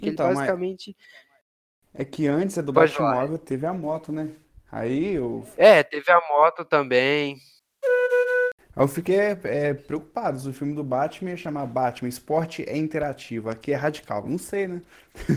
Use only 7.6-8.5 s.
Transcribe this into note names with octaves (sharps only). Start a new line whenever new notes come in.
C#5
B4
B4
B4